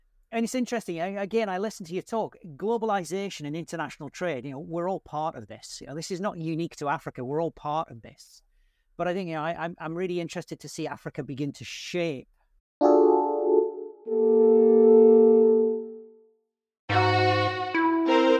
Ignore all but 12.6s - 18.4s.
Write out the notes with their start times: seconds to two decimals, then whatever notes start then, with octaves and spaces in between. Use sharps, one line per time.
12.81 D4 F4 F#4 G#4 A4
14.07 A#3 G4 A4
16.90 G#2 F#4
17.74 E4
18.07 C4 A#4 C5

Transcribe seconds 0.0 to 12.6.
and it's interesting. Again, I listened to your talk. Globalization and international trade. You know, we're all part of this. You know, this is not unique to Africa. We're all part of this. But I think you know, I, I'm I'm really interested to see Africa begin to shape